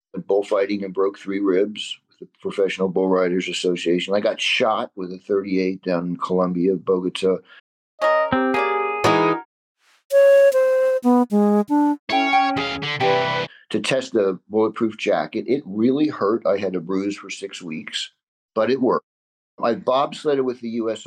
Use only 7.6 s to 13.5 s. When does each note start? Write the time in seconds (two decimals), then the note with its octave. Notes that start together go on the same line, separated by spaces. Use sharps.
8.02 C#4 A#4 D#5
8.32 C4 G4
8.54 A#3 C#4 G#4 D5
9.04 E3 G#3 D#4 E4 F#4 A#4
10.12 C#5
10.53 C5
11.04 B3
11.31 G#3
11.69 D4
12.10 C#4 E4 A4 C#5 G5
12.33 G5
12.57 E2 G#4 F5
12.83 D3
13.00 C3 E3 G4 B4 D5 E5 A5